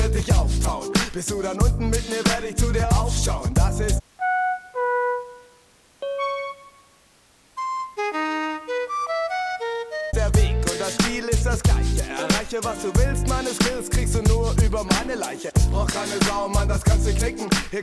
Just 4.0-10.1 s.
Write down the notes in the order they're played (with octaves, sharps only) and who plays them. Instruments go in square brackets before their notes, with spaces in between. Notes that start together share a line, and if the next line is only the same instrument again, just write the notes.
[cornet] F#5
B4
[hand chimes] C#5
[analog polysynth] C#6
[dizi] C6
G#4
D#4
B4
D6
E5
F#5
A#4
D#5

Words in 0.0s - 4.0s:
wird dich auftauen. Bist du dann unten mit mir, werde ich zu dir aufschauen. Das ist